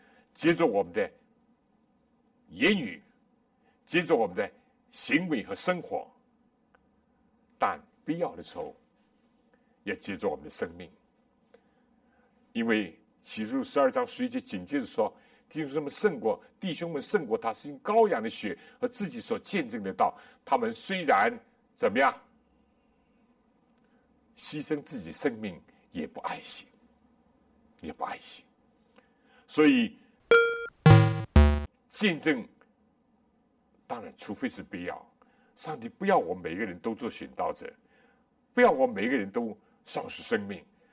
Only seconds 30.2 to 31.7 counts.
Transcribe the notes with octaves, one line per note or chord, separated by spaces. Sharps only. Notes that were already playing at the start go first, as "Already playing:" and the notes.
A#4 F6
A2 D#3
D2